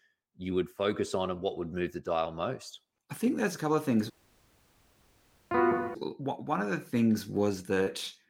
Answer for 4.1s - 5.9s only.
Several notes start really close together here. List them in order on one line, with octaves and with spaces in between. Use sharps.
F4 B3 F#4